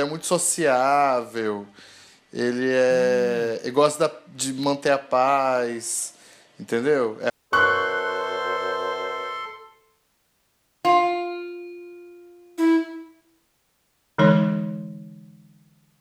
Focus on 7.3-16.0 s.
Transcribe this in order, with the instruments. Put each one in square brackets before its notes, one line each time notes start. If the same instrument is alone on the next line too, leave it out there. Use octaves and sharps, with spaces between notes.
[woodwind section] F#2 B2 C5 [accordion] A4 C6 [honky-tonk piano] C#6 F#6
[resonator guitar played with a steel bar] F4
[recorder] E4
[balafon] D3 E3 G#3 D#4 C#5 C6